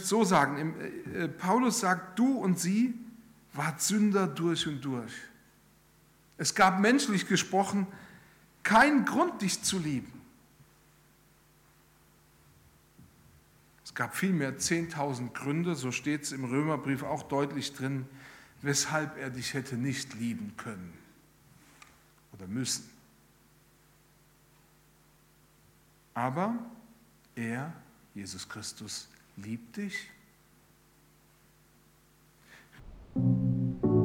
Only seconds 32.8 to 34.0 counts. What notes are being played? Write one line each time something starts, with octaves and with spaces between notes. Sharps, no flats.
B2 F#3 C4
A2 E3 A3 D4 F#4